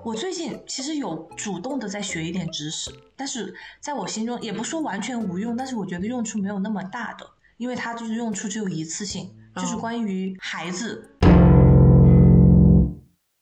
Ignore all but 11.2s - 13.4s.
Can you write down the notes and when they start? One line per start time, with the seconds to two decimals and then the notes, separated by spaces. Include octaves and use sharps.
11.23 F1 C2 D3 F3